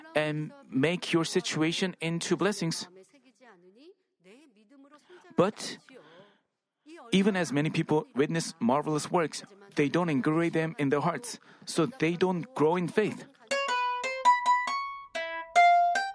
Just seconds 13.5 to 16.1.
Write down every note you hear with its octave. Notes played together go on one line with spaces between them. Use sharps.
C#5
B4
C5
B5
B5
C#6
E4
F5
G5